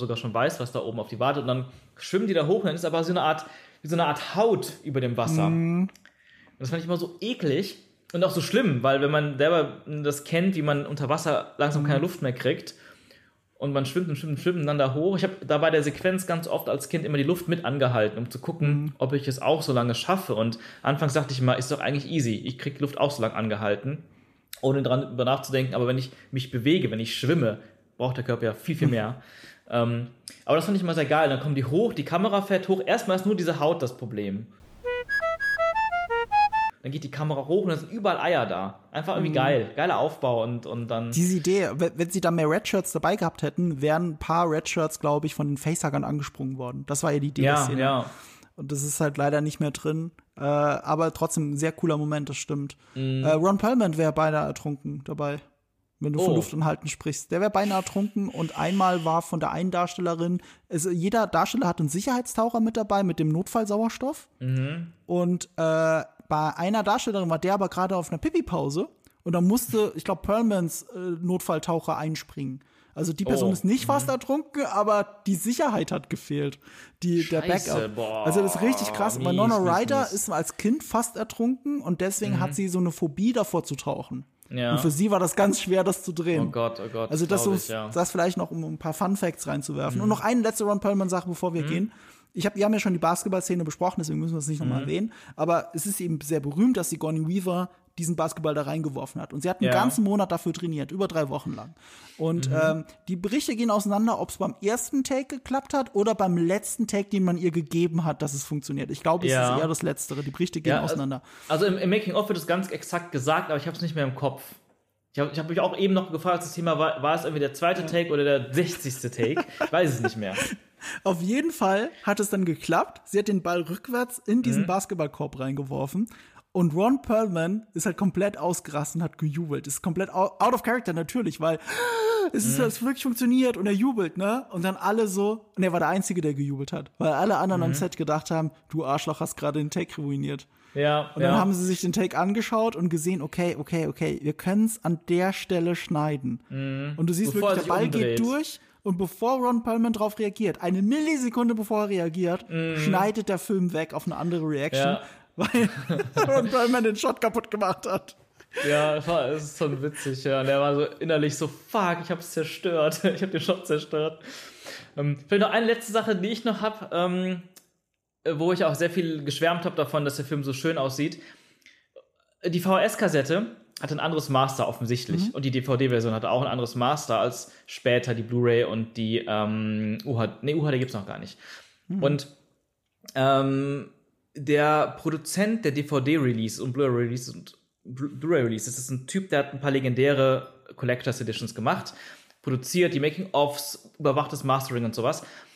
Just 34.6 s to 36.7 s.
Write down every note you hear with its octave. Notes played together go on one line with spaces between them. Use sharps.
B4
G#6
E5
G#6
E5
A5
F5
A#4
G#5
A5